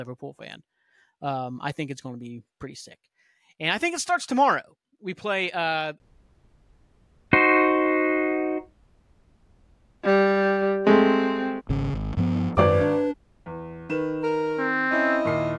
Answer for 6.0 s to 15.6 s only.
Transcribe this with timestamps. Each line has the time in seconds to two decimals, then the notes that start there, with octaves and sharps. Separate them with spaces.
7.33 D#4 F#4 C5
10.04 G3
10.87 G#3 A3 C4
11.69 G#1 C#3
11.93 G#1
12.17 G2 F3 B3
12.57 G#1 F#2 B4 D5 D6
12.81 D4
13.46 E2
13.89 D#3 B4 E7
14.23 A#4
14.58 C4
14.92 C#4 E4 D#5
15.25 D#2 A#2 C7